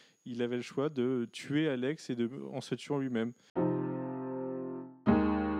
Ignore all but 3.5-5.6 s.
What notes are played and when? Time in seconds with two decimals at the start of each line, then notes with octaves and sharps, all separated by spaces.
3.56 C3 F3 C4 D#4
5.06 D#2 D#3 G#3 D#4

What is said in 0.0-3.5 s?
il avait le choix de tuer Alex et de, en se tuant lui-même.